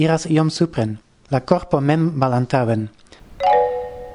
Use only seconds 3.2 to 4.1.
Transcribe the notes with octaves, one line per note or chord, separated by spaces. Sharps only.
B4 C#5 D5 F#5 G#5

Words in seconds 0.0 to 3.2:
iras iom supren, la corpo mem malantaven.